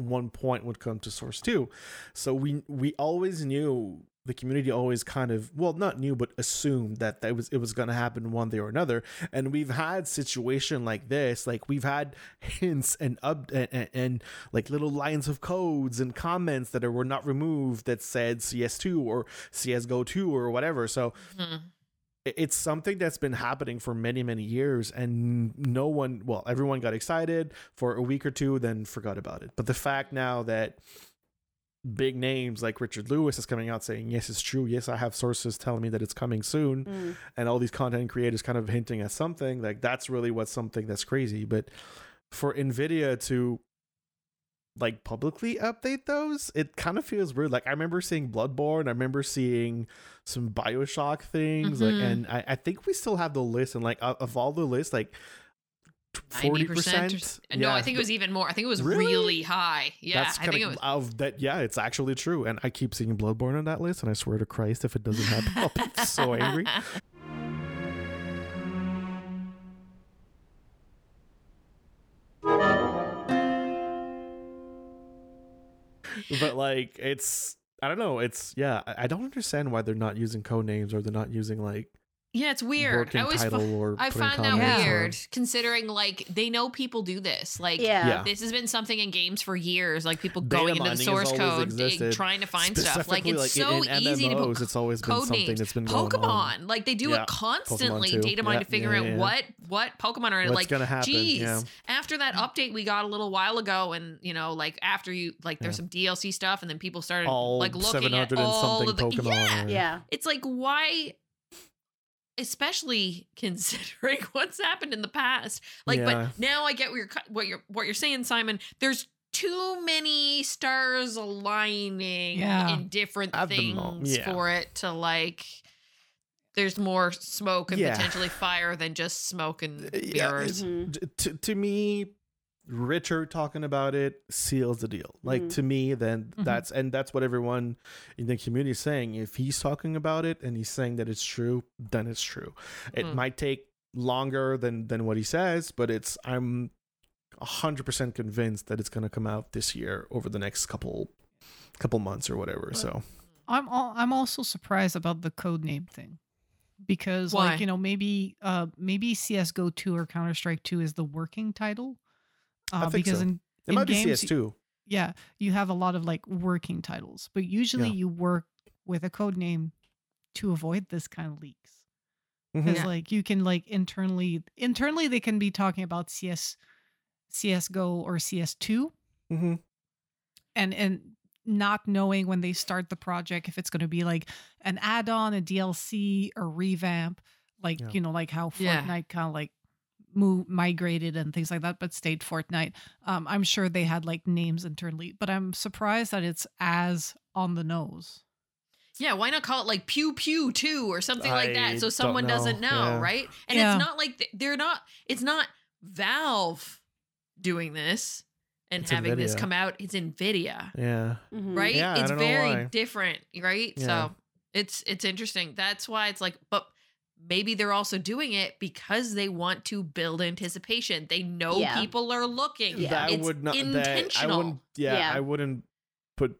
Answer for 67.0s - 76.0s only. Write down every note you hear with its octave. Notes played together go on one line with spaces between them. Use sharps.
D#2 F4
F2 C#5
F#3
A#2 D#3 E4 G#4
E2 A2 G3 D5 D#5
G#2 B2
F3
C4 F4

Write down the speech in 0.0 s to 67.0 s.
one point would come to source 2 so we we always knew the community always kind of well not knew but assumed that that was it was going to happen one day or another. And we've had situation like this like we've had hints and up and, and, and like little lines of codes and comments that were not removed that said cs2 or csgo 2 or whatever. So it- it's something that's been happening for many many years and no one well everyone got excited for a week or two then forgot about it. But the fact now that big names like richard lewis is coming out saying yes it's true. Yes i have sources telling me that it's coming soon Mm. and all these content creators kind of hinting at something like that's really what's something that's crazy. But for nvidia to like publicly update those it kind of feels weird like i remember seeing bloodborne i remember seeing some bioshock things like Mhm. and I, I think we still have the list and like of of all the lists like 40%. No, I think it was even more. I think it was Really? really, high. Yeah, that's I think it kinda was. of that yeah it's actually true and i keep seeing bloodborne on that list and i swear to christ if it doesn't happen i'll be so angry